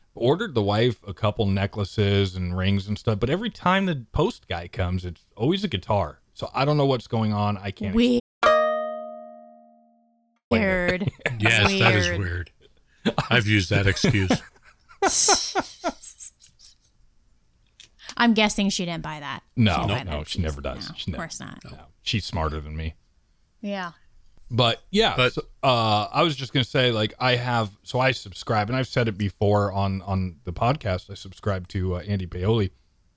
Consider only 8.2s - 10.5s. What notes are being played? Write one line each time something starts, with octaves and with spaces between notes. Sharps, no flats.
A#3 D#5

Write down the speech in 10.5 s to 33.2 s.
Weird. Yes, that is Weird. weird. I've used that excuse. I'm guessing she didn't buy that. No, didn't no, no, she never does. No, She of course not. No, she's smarter than me. Yeah. But yeah, But- so, uh, I was just gonna say, like, I have, so I subscribe, and I've said it before on on the podcast. I subscribe to uh, Andy Paoli.